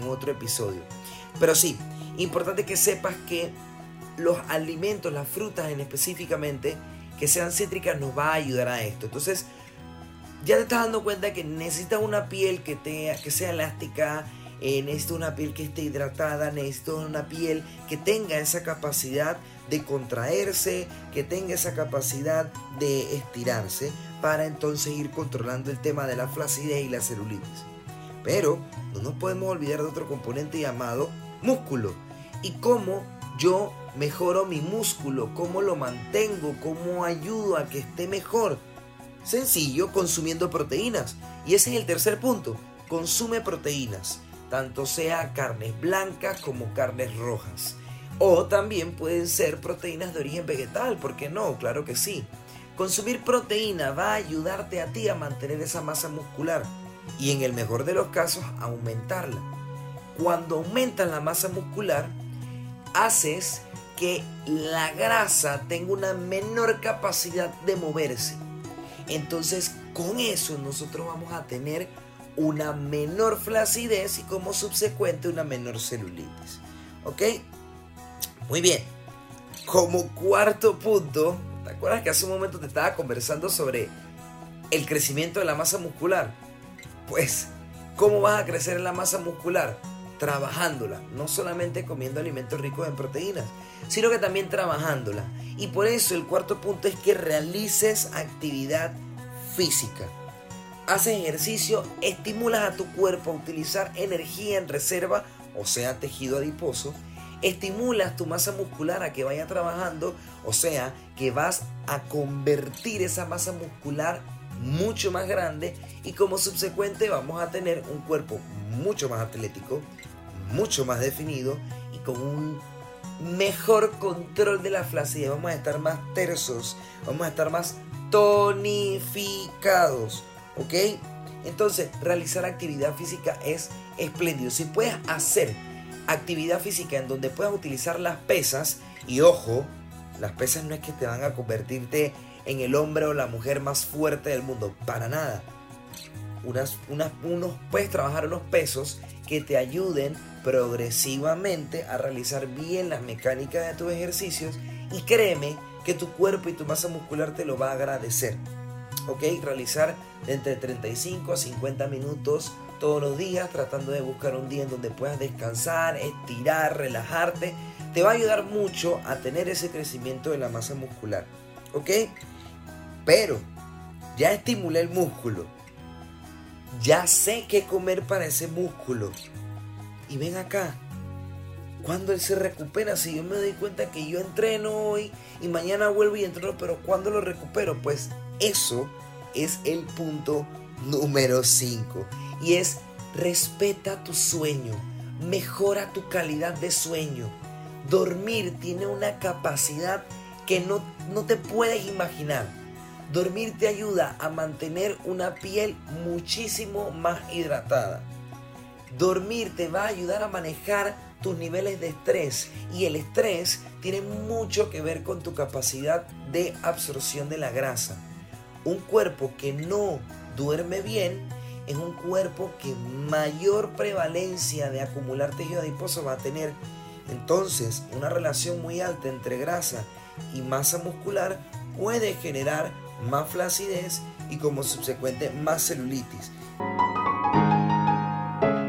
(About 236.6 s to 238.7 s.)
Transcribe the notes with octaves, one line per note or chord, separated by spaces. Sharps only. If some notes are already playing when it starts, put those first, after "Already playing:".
Already playing: G#2 F#3 C#4 G#4 A#5 B5
B5
D#6
C#6
G#5
G#2 D#3 G#3 D#4 G#4 A#5
G#5
A#5
G#5
C#3 G#3 C#4 G#4 E5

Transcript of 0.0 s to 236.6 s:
otro episodio. Pero sí, importante que sepas que los alimentos, las frutas en específicamente, que sean cítricas nos va a ayudar a esto. Entonces, ya te estás dando cuenta que necesitas una piel que, sea elástica, eh, necesitas una piel que esté hidratada, necesitas una piel que tenga esa capacidad de contraerse, que tenga esa capacidad de estirarse, para entonces ir controlando el tema de la flacidez y la celulitis. Pero no nos podemos olvidar de otro componente llamado músculo. Y cómo yo mejoro mi músculo, cómo lo mantengo, cómo ayudo a que esté mejor. Sencillo, consumiendo proteínas. Y ese es el tercer punto. Consume proteínas, tanto sea carnes blancas como carnes rojas. O también pueden ser proteínas de origen vegetal, ¿por qué no? Claro que sí. Consumir proteína va a ayudarte a ti a mantener esa masa muscular y en el mejor de los casos aumentarla. Cuando aumentas la masa muscular, haces que la grasa tenga una menor capacidad de moverse. Entonces, con eso nosotros vamos a tener una menor flacidez y como subsecuente una menor celulitis. ¿Ok? Muy bien. Como cuarto punto, ¿te acuerdas que hace un momento te estaba conversando sobre el crecimiento de la masa muscular? Pues, ¿cómo vas a crecer la masa muscular? Trabajándola, no solamente comiendo alimentos ricos en proteínas, sino que también trabajándola. Y por eso el cuarto punto es que realices actividad física. Haces ejercicio, estimulas a tu cuerpo a utilizar energía en reserva, o sea, tejido adiposo, estimulas tu masa muscular a que vaya trabajando, o sea, que vas a convertir esa masa muscular mucho más grande y como subsecuente vamos a tener un cuerpo mucho más atlético, mucho más definido y con un mejor control de la flacidez. Vamos a estar más tersos, vamos a estar más tonificados, ¿ok? Entonces, realizar actividad física es espléndido. Si puedes hacer actividad física en donde puedas utilizar las pesas y ojo, las pesas no es que te van a convertirte en el hombre o la mujer más fuerte del mundo, para nada. Unas, unas, unos, puedes trabajar unos pesos que te ayuden progresivamente a realizar bien las mecánicas de tus ejercicios y créeme que tu cuerpo y tu masa muscular te lo va a agradecer. ¿Ok? Realizar de entre 35 a 50 minutos todos los días, tratando de buscar un día en donde puedas descansar, estirar, relajarte, te va a ayudar mucho a tener ese crecimiento de la masa muscular. ¿Ok? Pero ya estimulé el músculo. Ya sé qué comer para ese músculo. Y ven acá. Cuando él se recupera, si yo me doy cuenta que yo entreno hoy y mañana vuelvo y entreno, pero cuando lo recupero, pues eso es el punto número 5 y es respeta tu sueño, mejora tu calidad de sueño. Dormir tiene una capacidad que no, no te puedes imaginar. Dormir te ayuda a mantener una piel muchísimo más hidratada. Dormir te va a ayudar a manejar tus niveles de estrés y el estrés tiene mucho que ver con tu capacidad de absorción de la grasa. Un cuerpo que no duerme bien es un cuerpo que mayor prevalencia de acumular tejido adiposo va a tener. Entonces, una relación muy alta entre grasa y masa muscular puede generar más flacidez y como subsecuente más celulitis.